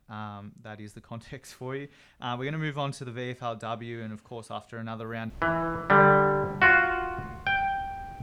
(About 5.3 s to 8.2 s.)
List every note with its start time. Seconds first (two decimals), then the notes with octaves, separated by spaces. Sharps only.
5.42 E3
5.90 D3 G3
6.62 F4 F#4
7.47 G5